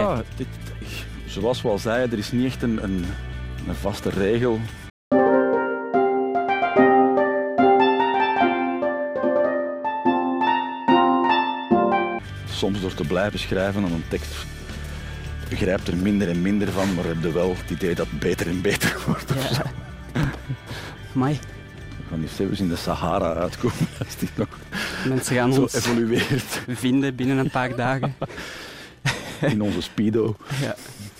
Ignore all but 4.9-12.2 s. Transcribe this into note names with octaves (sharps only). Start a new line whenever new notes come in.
C4 G4 D5
C5
A#4
C5
A#4
C4 G4 F5
F5
G5
F5
C4 G4 D#5
D5
C4 G4 F5
A5
A#5
G5
A5
G5
C4 F4 F5
D5
C5
C4 F4 D5
D5
D#5
A5
C4 F4 A5
A5
A#5
C4 F4 A#5
A#5
A5
G3 A#3 F4
G5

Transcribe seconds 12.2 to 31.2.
Soms door te blijven schrijven aan een tekst begrijpt er minder en minder van, maar heb je wel het idee dat het beter en beter wordt. Amai, We gaan eens even in de Sahara uitkomen als die nog mensen gaan zo ons evolueert vinden binnen een paar dagen. in onze speedo. Ja.